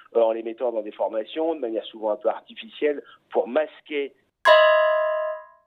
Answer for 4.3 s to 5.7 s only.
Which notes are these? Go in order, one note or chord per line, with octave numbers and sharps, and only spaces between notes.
D#5 E5 B5 C6 G#6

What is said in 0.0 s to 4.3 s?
euh, en les mettant dans des formations de manière souvent un peu artificielle pour masquer,